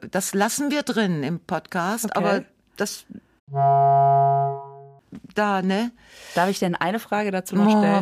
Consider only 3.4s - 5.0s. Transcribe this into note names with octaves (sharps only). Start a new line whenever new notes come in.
C#3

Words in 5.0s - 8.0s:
da, ne? Darf ich denn eine Frage dazu noch stellen?